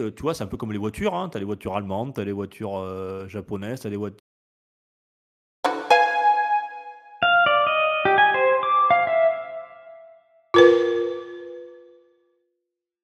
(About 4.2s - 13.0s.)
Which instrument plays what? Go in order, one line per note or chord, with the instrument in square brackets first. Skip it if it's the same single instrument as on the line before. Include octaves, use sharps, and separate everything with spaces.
[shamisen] D3 E3 F#4
[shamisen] B4 F5 [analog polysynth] G#5
[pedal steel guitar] F5
D5
D#5
G4
G#5
C5
D6
F5
E5
[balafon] F4 A#4 B4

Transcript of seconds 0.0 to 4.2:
euh, Tu vois, c'est un peu comme les voitures. Hein. Tu as les voitures allemandes, tu as les voitures euh, japonaises, tu as les